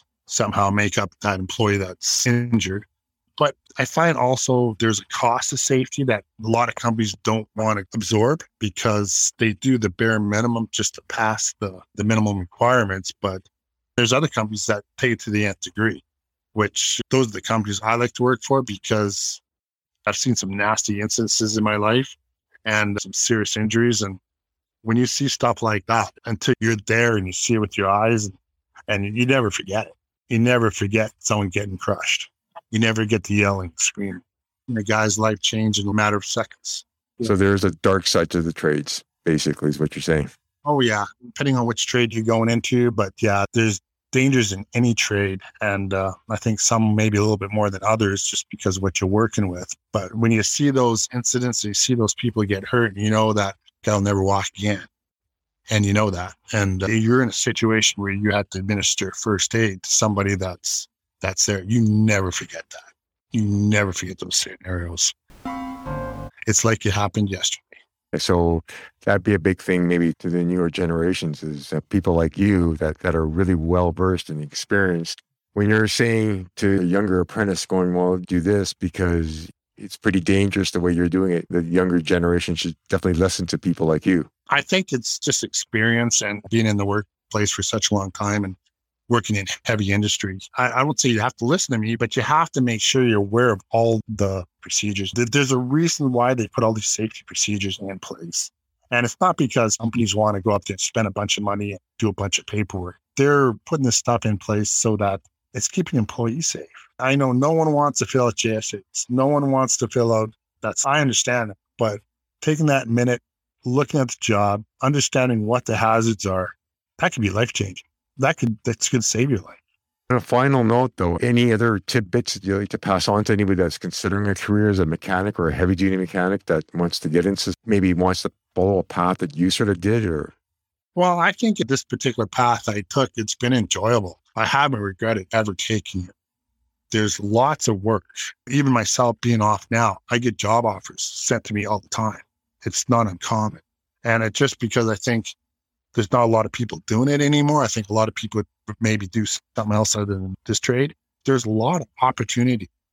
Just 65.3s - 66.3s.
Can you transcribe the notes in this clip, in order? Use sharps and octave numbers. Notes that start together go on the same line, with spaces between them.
C4 F5 B5 C#6
G#1 D3 A#3 C#4 C5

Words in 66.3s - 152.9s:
It's like it happened yesterday. Uh, so that'd be a big thing maybe to the newer generations is people like you that, that are really well versed and experienced. When you're saying to a younger apprentice going, well, do this because it's pretty dangerous the way you're doing it, the younger generation should definitely listen to people like you. I think it's just experience and being in the workplace for such a long time and working in heavy industries. I, I, would say you have to listen to me, but you have to make sure you're aware of all the procedures. There's a reason why they put all these safety procedures in place. And it's not because companies want to go up there and spend a bunch of money and do a bunch of paperwork. They're putting this stuff in place so that it's keeping employees safe. I know no one wants to fill out JSAs. No one wants to fill out that's I understand it, but taking that minute, looking at the job, understanding what the hazards are, that can be life changing that could that's could save your life. On a final note, though, any other tidbits that you like to pass on to anybody that's considering a career as a mechanic or a heavy duty mechanic that wants to get into maybe wants to follow a path that you sort of did or well, I think at this particular path I took, it's been enjoyable. I haven't regretted ever taking it. There's lots of work. Even myself being off now, I get job offers sent to me all the time. It's not uncommon. And it's just because I think there's not a lot of people doing it anymore. I think a lot of people would maybe do something else other than this trade. There's a lot of opportunity.